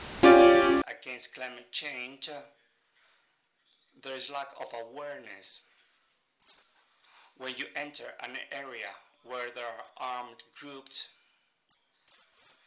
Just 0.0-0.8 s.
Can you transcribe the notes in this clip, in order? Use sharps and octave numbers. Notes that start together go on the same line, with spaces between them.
C#4 F4 G4 D5